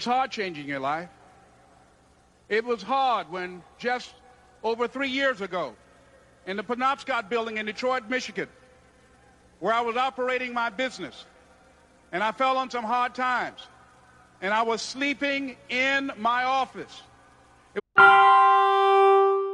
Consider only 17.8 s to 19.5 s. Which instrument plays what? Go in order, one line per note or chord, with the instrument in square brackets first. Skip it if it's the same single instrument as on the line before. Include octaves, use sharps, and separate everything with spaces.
[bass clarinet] G4 [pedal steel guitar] B5 C6 F6